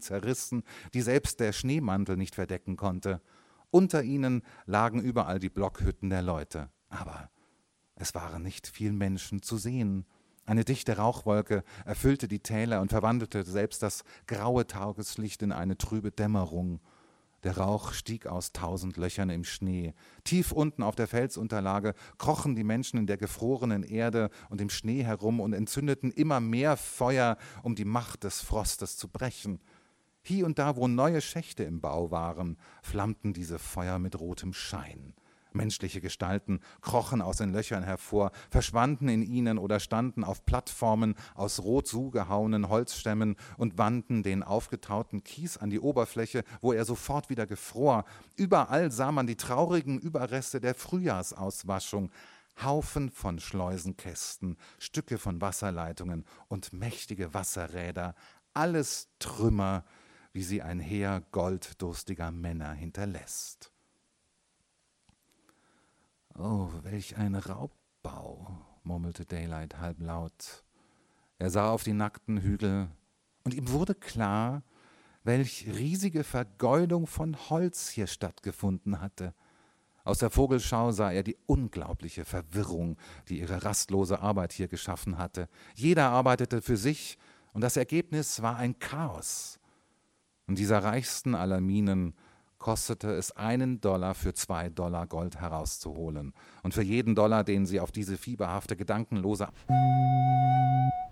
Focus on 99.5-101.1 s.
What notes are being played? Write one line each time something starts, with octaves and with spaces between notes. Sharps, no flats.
C3 F#5